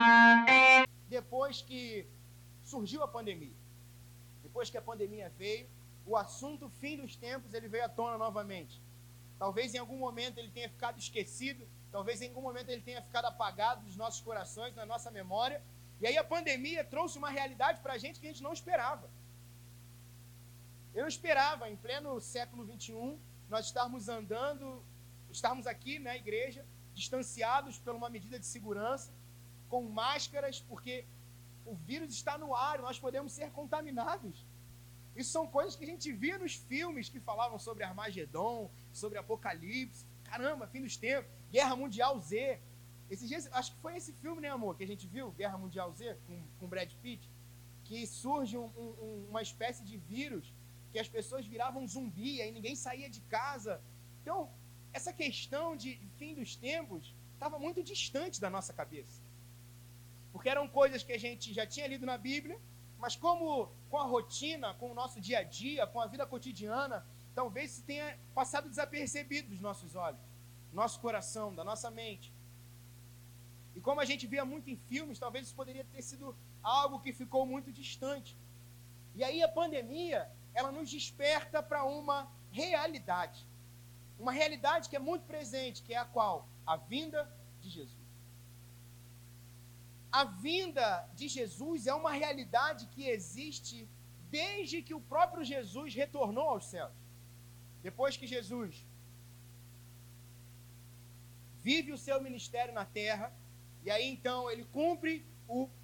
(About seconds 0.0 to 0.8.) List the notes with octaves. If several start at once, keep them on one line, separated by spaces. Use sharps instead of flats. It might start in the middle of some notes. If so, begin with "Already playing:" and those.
Already playing: A#3
C4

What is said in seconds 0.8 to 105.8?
depois que surgiu a pandemia. Depois que a pandemia veio, o assunto fim dos tempos ele veio à tona novamente. Talvez em algum momento ele tenha ficado esquecido, talvez em algum momento ele tenha ficado apagado dos nossos corações, na nossa memória. E aí a pandemia trouxe uma realidade para a gente que a gente não esperava. Eu não esperava, em pleno século XXI, nós estarmos andando, estarmos aqui na igreja, distanciados por uma medida de segurança, com máscaras, porque o vírus está no ar, nós podemos ser contaminados. Isso são coisas que a gente via nos filmes que falavam sobre Armagedon, sobre Apocalipse. Caramba, fim dos tempos, Guerra Mundial Z. Esses dias, acho que foi esse filme, né, amor, que a gente viu, Guerra Mundial Z, com, com Brad Pitt, que surge um, um, uma espécie de vírus que as pessoas viravam zumbi, aí ninguém saía de casa. Então, essa questão de fim dos tempos estava muito distante da nossa cabeça. Porque eram coisas que a gente já tinha lido na Bíblia, mas como com a rotina, com o nosso dia a dia, com a vida cotidiana, talvez se tenha passado desapercebido dos nossos olhos, do nosso coração, da nossa mente. E como a gente via muito em filmes, talvez isso poderia ter sido algo que ficou muito distante. E aí a pandemia, ela nos desperta para uma realidade. Uma realidade que é muito presente, que é a qual? A vinda de Jesus a vinda de Jesus é uma realidade que existe desde que o próprio Jesus retornou aos céus. Depois que Jesus vive o seu ministério na terra, e aí então ele cumpre o